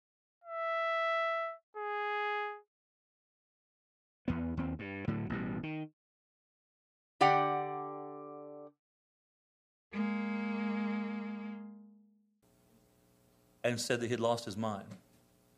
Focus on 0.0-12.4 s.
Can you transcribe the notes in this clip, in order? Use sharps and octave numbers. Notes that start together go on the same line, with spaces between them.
E5
G#4
E2 B3
D#2 C4
G2
A2 D3 F#3
A1 B2 G3
D#3
D3 G4 D5 F#5 G5
G#3 A#3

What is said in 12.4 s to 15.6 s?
and said that he'd lost his mind.